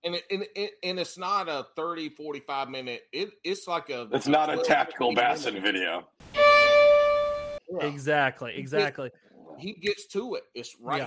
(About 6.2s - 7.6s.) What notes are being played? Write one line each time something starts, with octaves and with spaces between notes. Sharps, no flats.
D5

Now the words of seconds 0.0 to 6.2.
and it, and, it, and it's not a 30 45 minute it it's like a It's not a tactical 15 bassin minute- video.